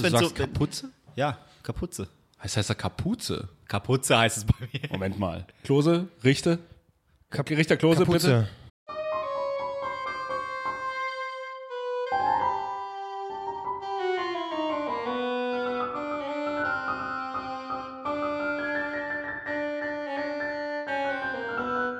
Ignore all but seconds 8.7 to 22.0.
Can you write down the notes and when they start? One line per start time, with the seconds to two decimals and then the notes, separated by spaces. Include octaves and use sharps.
8.88 D#5 D6
9.12 C6
9.23 C#5
9.35 B5
9.59 C#5 B5
9.82 C5 C6
10.06 C5 D6
10.29 C5 C#6
10.65 C6
11.70 B4
12.06 C5
12.12 G5
12.20 G#5
12.26 A5
12.34 A#5
12.41 G4 B5
13.30 A5
13.47 A#5
13.65 B5
13.82 G4
13.99 F#4
14.18 F4 C6
14.34 E4
14.52 D#4 C#6
14.70 D4 C6
14.88 A#3 B5
15.06 B3 C#6
15.53 F6
15.66 E6
15.80 D#6
15.93 D4 D6
16.11 D#6
16.21 C#4
16.28 D4
16.47 E6
16.57 F#6
16.64 C4 F6
16.88 D#6
16.99 E6
17.34 D#6
17.70 D#6
18.05 D4 D6
18.22 D#6
18.40 F6
18.59 G#6
18.75 A6
18.93 A#6
19.10 A6
19.24 A#6
19.28 A6
19.46 D4 A#6
19.81 D4 A6
20.07 C#4
20.17 D4 A#6
20.40 A6
20.87 C#4 G6
21.04 F#6
21.10 C4
21.22 G6
21.34 A#3
21.40 G6
21.49 F6
21.58 B3 E6
21.75 F#6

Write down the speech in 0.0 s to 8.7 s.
wenn du so. sagst Kapuze? Ja, Kapuze. Das heißt ja Kapuze. Kapuze heißt es bei mir. Moment mal. Klose, Richte. Richter Klose, Kapuze.